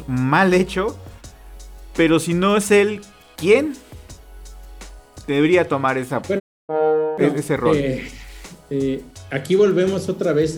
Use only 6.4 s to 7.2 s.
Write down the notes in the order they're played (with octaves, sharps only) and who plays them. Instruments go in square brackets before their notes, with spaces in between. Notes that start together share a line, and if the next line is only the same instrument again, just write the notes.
[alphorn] D#3